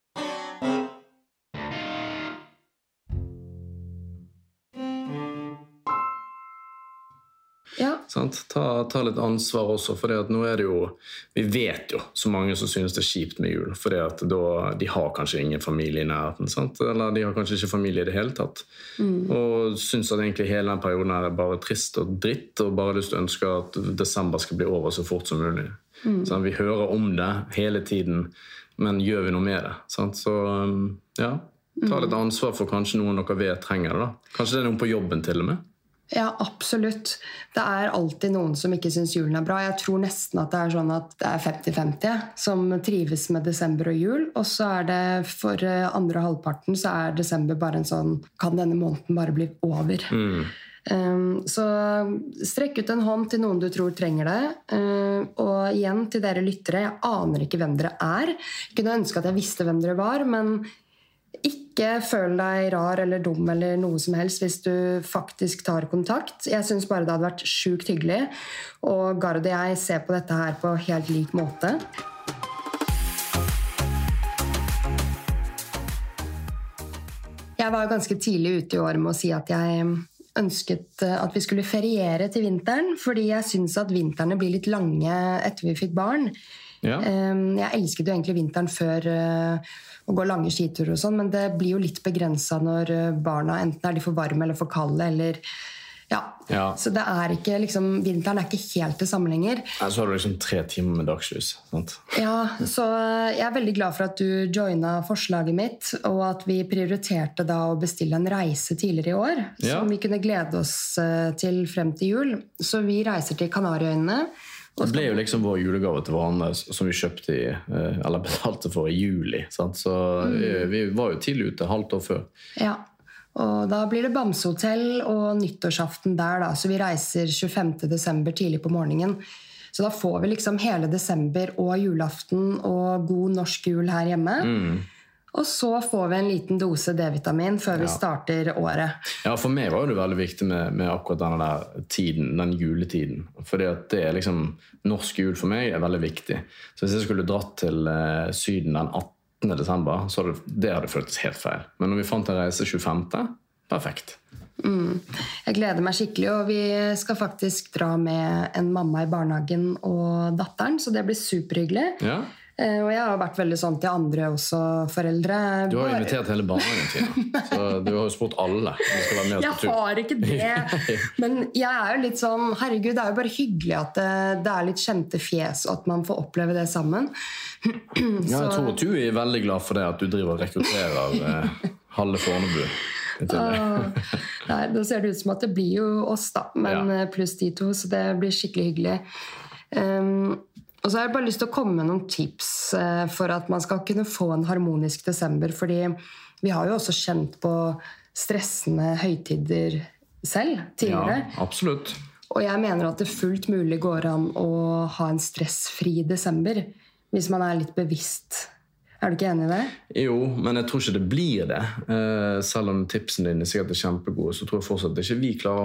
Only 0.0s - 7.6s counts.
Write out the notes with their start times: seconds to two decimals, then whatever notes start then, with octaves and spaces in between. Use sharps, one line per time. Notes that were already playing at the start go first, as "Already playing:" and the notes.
0.16 F#3 C4 D4
0.62 C#3 A#3 C4 E5
1.54 D2
1.71 D#4 F4
3.09 F2 C3
4.76 C4
5.10 D3
5.87 C6 E6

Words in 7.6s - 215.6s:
Ja. Ta, ta, litt ansvar også, for nå er det jo Vi vet jo så mange som synes det er kjipt med jul. For de har kanskje ingen familie i nærheten. Sant? Eller de har kanskje ikke familie i det hele tatt. Mm. Og syns at egentlig hele den perioden er bare trist og dritt, og bare lyst til å ønske at desember skal bli over så fort som mulig. Mm. Sånn, vi hører om det hele tiden, men gjør vi noe med det? Sant? Så ja. Ta litt ansvar for kanskje noen dere vet trenger det. da. Kanskje det er noen på jobben til og med? Ja, absolutt. Det er alltid noen som ikke syns julen er bra. Jeg tror nesten at det er sånn at det er 50-50 som trives med desember og jul. Og så er det for eh, andre halvparten så er desember bare en sånn Kan denne måneden bare bli over? Mm. Um, så strekk ut en hånd til noen du tror trenger det. Uh, og igjen til dere lyttere, jeg aner ikke hvem dere er. Jeg kunne ønske at jeg visste hvem dere var, men ikke føl deg rar eller dum eller noe som helst hvis du faktisk tar kontakt. Jeg syns bare det hadde vært sjukt hyggelig. Og Gard og jeg ser på dette her på helt lik måte. Jeg var ganske tidlig ute i år med å si at jeg ønsket at vi skulle feriere til vinteren, fordi jeg syns at vintrene blir litt lange etter vi fikk barn. Ja. Jeg elsket jo egentlig vinteren før eh, å gå lange skiturer og sånn, men det blir jo litt begrensa når eh, barna enten er de for varme eller for kalde, eller Ja. Ja. Så det er ikke liksom, vinteren er ikke helt det samme lenger. Ja, Så har du liksom tre timer med dagslys. sant? Ja, så jeg er veldig glad for at du joina forslaget mitt, og at vi prioriterte da å bestille en reise tidligere i år, Ja. som vi kunne glede oss eh, til frem til jul. Så vi reiser til Kanariøyene. Det ble jo liksom vår julegave til hverandre som vi kjøpte i, eh, eller betalte for i juli. sant? Så vi, vi var jo tidlig ute, halvt år før. Ja. Og da blir det Bamsehotell og nyttårsaften der, da. Så vi reiser 25. desember tidlig på morgenen. Så da får vi liksom hele desember og julaften og god norsk jul her hjemme. Og så får vi en liten dose D-vitamin før vi Ja. starter året. Ja, For meg var det veldig viktig med, med akkurat denne der tiden, den juletiden. Fordi at det er liksom, Norsk jul for meg er veldig viktig. Så hvis jeg skulle dratt til uh, Syden den 18. desember, så hadde det hadde føltes helt feil. Men når vi fant en reise 25., perfekt. Jeg gleder meg skikkelig, og vi skal faktisk dra med en mamma i barnehagen og datteren, så det blir superhyggelig. Ja, Og jeg har vært veldig sånn til andre også, foreldre. Du har invitert hele barnehagen, Tina. Så du har jo spurt alle Jeg har ikke det. Men jeg er jo litt sånn Herregud, det er jo bare hyggelig at det, det er litt kjente fjes, og at man får oppleve det sammen. Ja, jeg tror at du er veldig glad for det at du driver og rekrutterer eh, halve Fornebu. Uh, Nei, Da ser det ut som at det blir jo oss, da. Men Ja. eh, pluss de to, så det blir skikkelig hyggelig. Um, og så har jeg bare lyst til å komme med noen tips eh, for at man skal kunne få en harmonisk desember. Fordi vi har jo også kjent på stressende høytider selv tidligere. Ja, absolutt. Og jeg mener at det fullt mulig går an å ha en stressfri desember. Hvis man er litt bevisst. Er du ikke enig i det? Jo, men jeg tror ikke det blir det. Eh, selv om tipsene dine sikkert er kjempegode, så tror jeg fortsatt ikke vi klarer